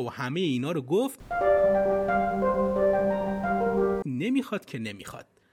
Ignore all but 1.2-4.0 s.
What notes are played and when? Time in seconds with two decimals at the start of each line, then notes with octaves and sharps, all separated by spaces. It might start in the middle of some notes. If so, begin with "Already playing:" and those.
1.31 F5
1.41 G4 D5
1.58 D5
1.64 G3
1.75 G5
1.86 G4
1.91 G5
2.08 G3 F5
2.31 G3
2.42 C5
2.54 G3
2.76 G4 D5
2.93 G5
2.99 G3
3.10 A#5
3.21 G3
3.26 G5
3.44 G3 F5
3.61 A#4
3.66 G3
3.77 G4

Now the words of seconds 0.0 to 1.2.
و همه اینا رو گفت